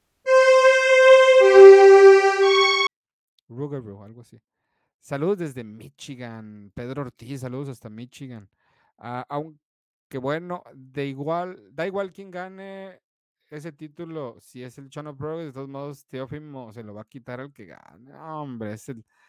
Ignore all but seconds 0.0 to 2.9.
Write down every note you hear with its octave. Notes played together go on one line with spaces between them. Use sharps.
C5
G4
C#6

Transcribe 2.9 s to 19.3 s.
Rugeroo, algo así. Saludos desde Michigan. Pedro Ortiz, saludos hasta Michigan. Ah, aunque bueno, de igual, da igual quién gane ese título, si es el Chano Pro, de todos modos, Teófimo se lo va a quitar al que gane. hombre, es el